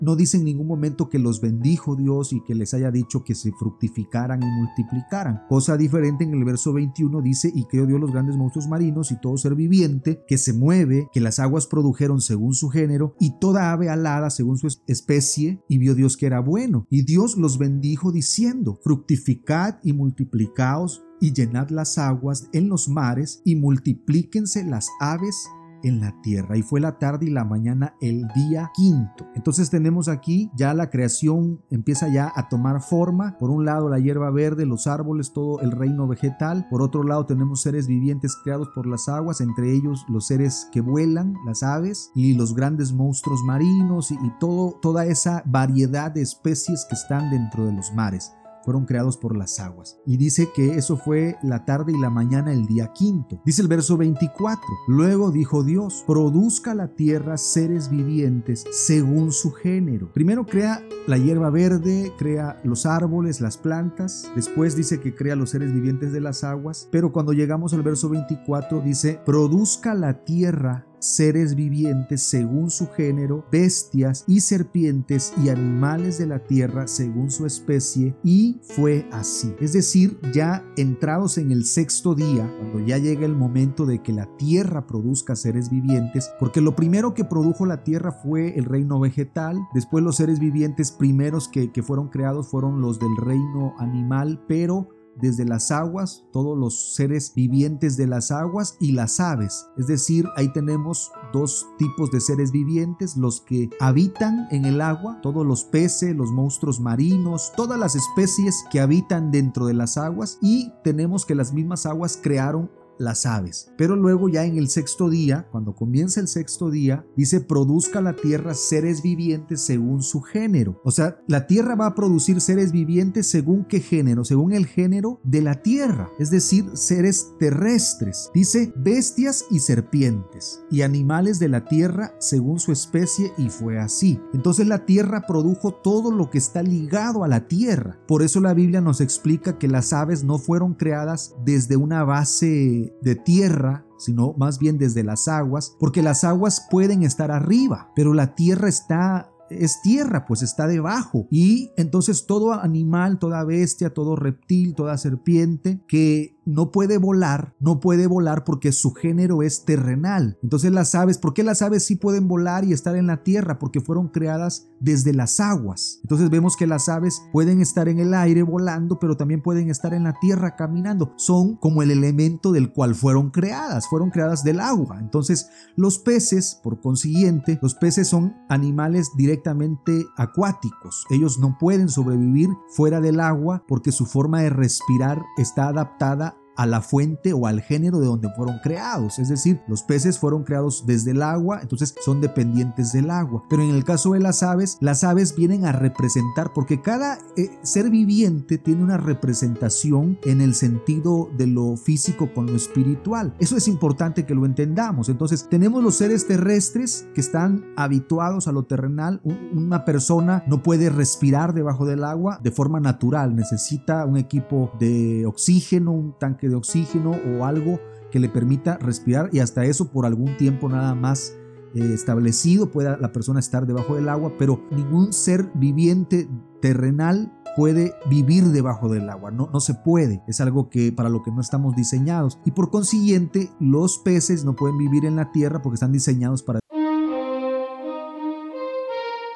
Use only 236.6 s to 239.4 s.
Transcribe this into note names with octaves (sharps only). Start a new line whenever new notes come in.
D#4
C4
D#4
D#4
C5
A#4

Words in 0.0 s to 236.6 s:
No dice en ningún momento que los bendijo Dios y que les haya dicho que se fructificaran y multiplicaran. Cosa diferente en el verso 21 dice, y creó Dios los grandes monstruos marinos y todo ser viviente que se mueve, que las aguas produjeron según su género, y toda ave alada según su especie, y vio Dios que era bueno. Y Dios los bendijo diciendo, fructificad y multiplicaos y llenad las aguas en los mares y multiplíquense las aves en la tierra. Y fue la tarde y la mañana el día quinto. Entonces tenemos aquí ya la creación empieza ya a tomar forma. Por un lado la hierba verde, los árboles, todo el reino vegetal. Por otro lado tenemos seres vivientes creados por las aguas, entre ellos los seres que vuelan, las aves y los grandes monstruos marinos y, todo, toda esa variedad de especies que están dentro de los mares fueron creados por las aguas. Y dice que eso fue la tarde y la mañana el día quinto. Dice el verso 24. Luego dijo Dios, produzca la tierra seres vivientes según su género. Primero crea la hierba verde, crea los árboles, las plantas. Después dice que crea los seres vivientes de las aguas. Pero cuando llegamos al verso 24 dice, produzca la tierra seres vivientes según su género, bestias y serpientes y animales de la tierra según su especie, y fue así. Es decir, ya entrados en el sexto día, cuando ya llega el momento de que la tierra produzca seres vivientes, porque lo primero que produjo la tierra fue el reino vegetal, después los seres vivientes primeros que, que fueron creados fueron los del reino animal, pero desde las aguas, todos los seres vivientes de las aguas y las aves. Es decir, ahí tenemos dos tipos de seres vivientes, los que habitan en el agua, todos los peces, los monstruos marinos, todas las especies que habitan dentro de las aguas y tenemos que las mismas aguas crearon las aves. Pero luego ya en el sexto día, cuando comienza el sexto día, dice produzca la tierra seres vivientes según su género. O sea, la tierra va a producir seres vivientes según qué género, según el género de la tierra, es decir, seres terrestres. Dice bestias y serpientes y animales de la tierra según su especie y fue así. Entonces la tierra produjo todo lo que está ligado a la tierra. Por eso la Biblia nos explica que las aves no fueron creadas desde una base de, tierra, sino más bien desde las aguas, porque las aguas pueden estar arriba, pero la tierra está es tierra, pues está debajo. Y entonces todo animal, toda bestia, todo reptil, toda serpiente que no puede volar, no puede volar porque su género es terrenal. Entonces las aves, ¿por qué las aves sí pueden volar y estar en la tierra? Porque fueron creadas desde las aguas. Entonces vemos que las aves pueden estar en el aire volando, pero también pueden estar en la tierra caminando. Son como el elemento del cual fueron creadas, fueron creadas del agua. Entonces los peces, por consiguiente, los peces son animales directamente acuáticos. Ellos no pueden sobrevivir fuera del agua porque su forma de respirar está adaptada a la fuente o al género de donde fueron creados. Es decir, los peces fueron creados desde el agua, entonces son dependientes del agua. Pero en el caso de las aves, las aves vienen a representar, porque cada eh, ser viviente tiene una representación en el sentido de lo físico con lo espiritual. Eso es importante que lo entendamos. Entonces, tenemos los seres terrestres que están habituados a lo terrenal. Una persona no puede respirar debajo del agua de forma natural, necesita un equipo de oxígeno, un tanque de oxígeno o algo que le permita respirar y hasta eso por algún tiempo nada más eh, establecido pueda la persona estar debajo del agua, pero ningún ser viviente terrenal puede vivir debajo del agua, no, no se puede, es algo que para lo que no estamos diseñados. Y por consiguiente los peces no pueden vivir en la tierra porque están diseñados para